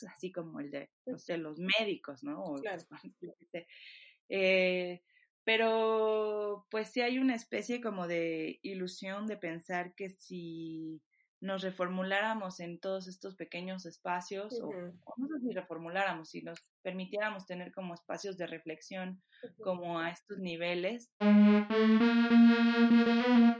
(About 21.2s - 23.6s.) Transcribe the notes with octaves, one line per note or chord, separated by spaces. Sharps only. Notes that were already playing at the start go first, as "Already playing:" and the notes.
Already playing: G#3
A3
A#3
A#3
A#3
A#3
B3
A#3